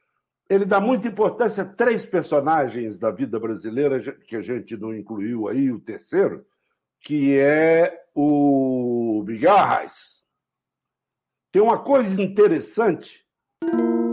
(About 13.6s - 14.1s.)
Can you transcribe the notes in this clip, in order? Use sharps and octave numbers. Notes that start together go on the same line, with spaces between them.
E4
F4
A#3
A#4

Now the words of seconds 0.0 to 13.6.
Ele dá muita importância a três personagens da vida brasileira, que a gente não incluiu aí, o terceiro, que é o Miguel Arraes. Tem uma coisa interessante